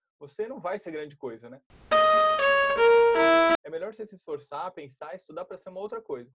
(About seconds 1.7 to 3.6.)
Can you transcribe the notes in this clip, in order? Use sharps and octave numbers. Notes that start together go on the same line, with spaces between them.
D#5
C#5
A#4
E4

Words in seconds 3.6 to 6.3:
É melhor você se esforçar, pensar, estudar para ser uma outra coisa.